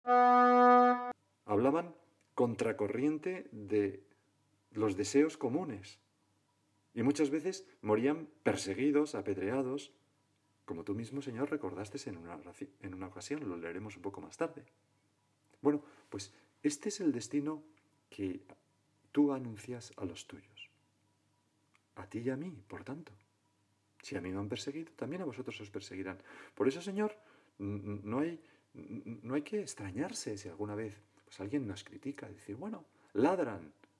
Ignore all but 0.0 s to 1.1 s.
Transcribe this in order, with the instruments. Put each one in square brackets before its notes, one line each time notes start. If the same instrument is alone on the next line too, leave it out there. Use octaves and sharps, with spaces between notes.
[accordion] B3